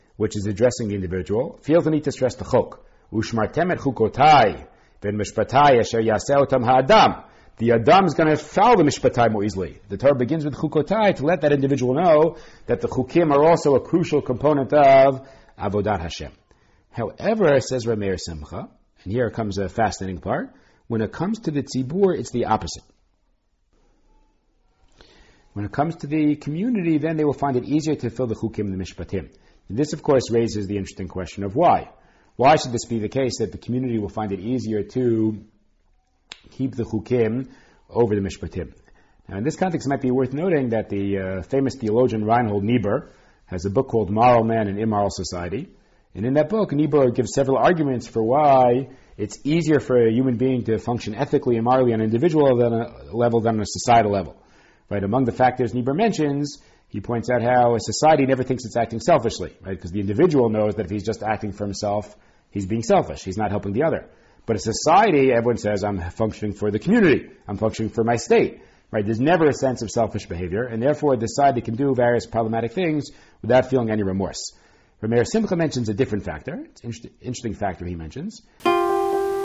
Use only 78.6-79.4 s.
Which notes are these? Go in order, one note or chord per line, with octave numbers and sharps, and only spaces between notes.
F4 G4
G4
G4